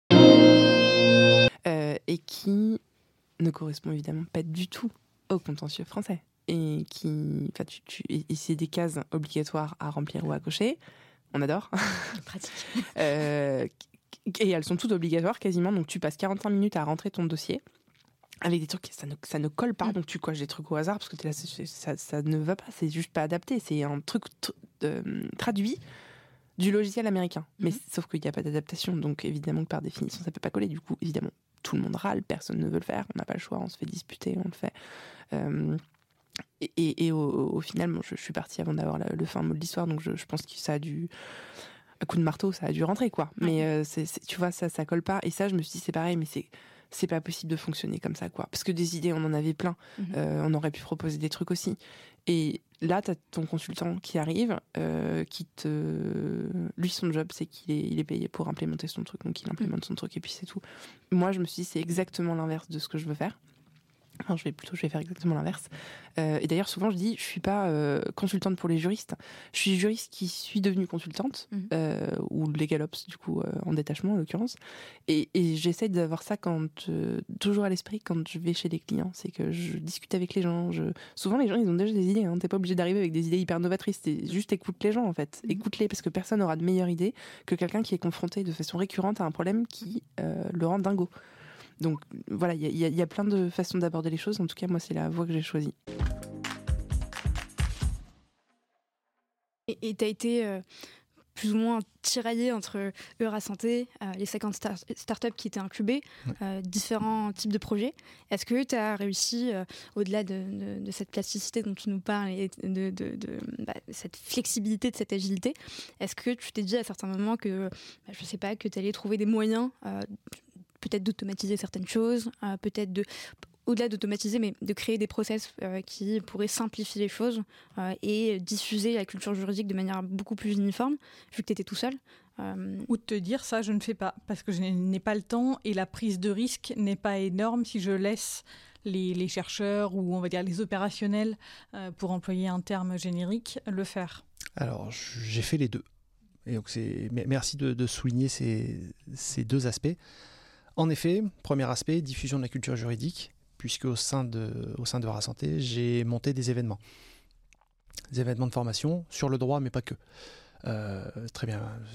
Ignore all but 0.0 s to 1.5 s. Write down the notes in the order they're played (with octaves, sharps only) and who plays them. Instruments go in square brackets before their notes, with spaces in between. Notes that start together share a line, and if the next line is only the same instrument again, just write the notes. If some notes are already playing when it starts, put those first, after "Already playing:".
[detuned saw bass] A#2 [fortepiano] F3 C4 D#4 [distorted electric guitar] C5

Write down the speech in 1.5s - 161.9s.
et qui ne correspond évidemment pas du tout au contentieux français et qui, enfin, tu, tu, et c'est des cases obligatoires à remplir ou à cocher. On adore. Pratique. euh, et elles sont toutes obligatoires quasiment, donc tu passes 45 minutes à rentrer ton dossier avec des trucs ça ne, ça ne colle pas, mm. donc tu coches des trucs au hasard parce que es là, ça, ça, ne va pas, c'est juste pas adapté, c'est un truc euh, traduit du logiciel américain. Mais mm-hmm. sauf qu'il n'y a pas d'adaptation, donc évidemment que par définition ça peut pas coller. Du coup, évidemment, tout le monde râle, personne ne veut le faire, on n'a pas le choix, on se fait disputer, on le fait. Euh, et, au, final, je, suis partie avant d'avoir le fin mot de l'histoire, donc je, pense que ça a dû un coup de marteau, ça a dû rentrer, quoi. Mais euh, tu vois, ça, ça colle pas. Et ça, je me suis dit, c'est pareil, mais c'est c'est pas possible de fonctionner comme ça, quoi. Parce que des idées, on en avait plein. Mhm. Euh, on aurait pu proposer des trucs aussi. Et là, t'as ton consultant qui arrive, euh, qui te, lui, son job, c'est qu'il est, il est payé pour implémenter son truc, donc il implémente son truc et puis c'est tout. Moi, je me suis dit, c'est exactement l'inverse de ce que je veux faire je vais plutôt, je vais faire exactement l'inverse. Euh, et d'ailleurs, souvent, je dis, je suis pas euh, consultante pour les juristes. Je suis juriste qui suis devenue consultante mhm. euh, ou legal ops, du coup, euh, en détachement en l'occurrence. Et, et j'essaie d'avoir ça quand toujours à l'esprit quand je vais chez des clients, c'est que je discute avec les gens. Je... Souvent, les gens, ils ont déjà des idées. Hein. T'es pas obligé d'arriver avec des idées hyper novatrices. Juste écoute les gens en fait. Mhm. Écoute-les parce que personne n'aura de meilleure idée que quelqu'un qui est confronté de façon récurrente à un problème qui le rend dingo. Donc voilà, il y, a plein de façons d'aborder les choses. En tout cas, moi, c'est la voie que j'ai choisie. Et tu as été euh, plus ou moins tiraillé entre Eura Santé, euh, les 50 startups qui étaient incubées, euh, différents types de projets. Est-ce que tu as réussi, au-delà de, cette plasticité dont tu nous parles et de, bah, cette flexibilité, de cette agilité, est-ce que tu t'es dit à certains moments que, bah, je sais pas, que tu allais trouver des moyens peut-être d'automatiser certaines choses, euh, peut-être de au-delà d'automatiser, mais de créer des process euh, qui pourraient simplifier les choses euh, et diffuser la culture juridique de manière beaucoup plus uniforme, vu que tu étais tout seul. Ou de te dire ça, je ne fais pas, parce que je n'ai pas le temps et la prise de risque n'est pas énorme si je laisse les, les, chercheurs ou on va dire les opérationnels, pour employer un terme générique, le faire. Alors, j'ai fait les deux. Et donc, merci de, de souligner ces, ces deux aspects. En effet, premier aspect, diffusion de la culture juridique, puisque au sein de, au sein de Santé, j'ai monté des événements. Des événements de formation sur le droit, mais pas que. Euh, très bien,